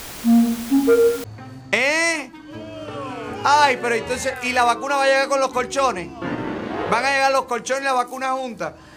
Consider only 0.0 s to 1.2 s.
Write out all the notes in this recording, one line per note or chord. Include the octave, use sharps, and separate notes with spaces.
A#3
C#4
A#4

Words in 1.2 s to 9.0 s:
¿Eh? Ay, pero entonces, ¿y la vacuna va a llegar con los colchones? ¿Van a llegar los colchones y la vacuna juntas?